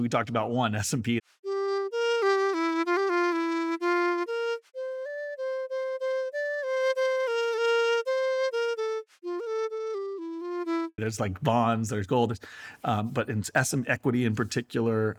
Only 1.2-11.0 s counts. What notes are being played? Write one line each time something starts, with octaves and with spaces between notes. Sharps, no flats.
G4
A#4
G4
E4
F4
G4
F4
E4
F4
A#4
C5
D5
C5
C5
C5
D5
C5
C5
A#4
A4
A#4
C5
A#4
A4
F4
A#4
A4
A4
G4
E4
F4
E4